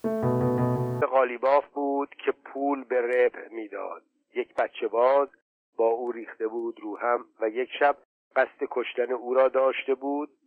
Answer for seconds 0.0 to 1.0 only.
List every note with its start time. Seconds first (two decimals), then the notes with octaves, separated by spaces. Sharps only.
0.04 A3
0.22 B2
0.41 B2
0.58 B2
0.76 B2